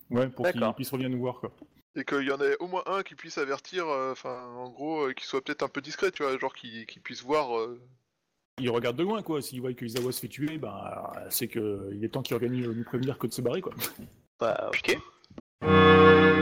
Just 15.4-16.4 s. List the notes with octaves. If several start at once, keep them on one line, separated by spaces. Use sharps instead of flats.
F#2 D#3